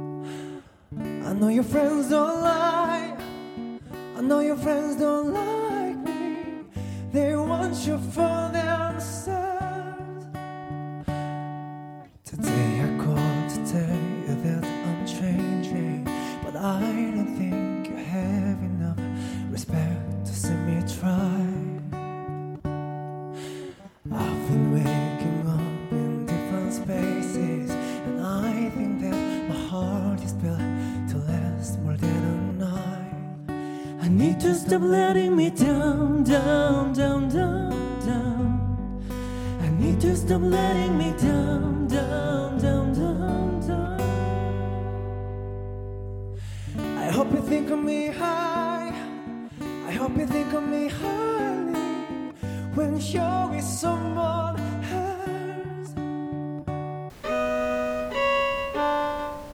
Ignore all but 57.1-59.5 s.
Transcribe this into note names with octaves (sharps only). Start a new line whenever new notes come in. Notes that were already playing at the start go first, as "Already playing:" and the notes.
B3 D#5
C#5 B5
D4 C5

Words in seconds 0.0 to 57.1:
I know your friends don't lie. I know your friends don't like me. They want you for themselves. Today I call to tell you that I'm changing, but I don't think. Need to stop letting me down, down, down, down, down. I need to stop letting me down, down, down, down, down. I hope you think of me high. I hope you think of me highly when you're with someone else.